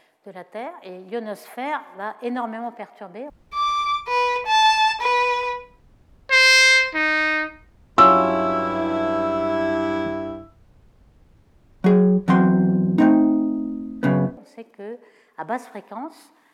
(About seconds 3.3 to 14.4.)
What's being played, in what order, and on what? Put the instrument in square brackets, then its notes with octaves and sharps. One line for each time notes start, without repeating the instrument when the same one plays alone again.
[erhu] D6
B4
A5
B4
[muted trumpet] C5
D#4
[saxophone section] G2 E4 [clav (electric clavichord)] F#3 C#4 F4 [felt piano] E6
[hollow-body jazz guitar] F#3 G#4
E2 F#3 C4 C6
A3 C4 D#4
F#2 C#3 B3